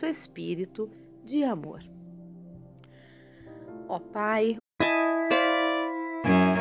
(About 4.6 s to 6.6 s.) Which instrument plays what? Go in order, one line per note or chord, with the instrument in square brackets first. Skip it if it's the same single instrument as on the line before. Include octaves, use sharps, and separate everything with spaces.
[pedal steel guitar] E4 [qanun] D#5 G#5 A5
[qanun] C5 F5 B5 [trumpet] D5
[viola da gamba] F#2 [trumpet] G#5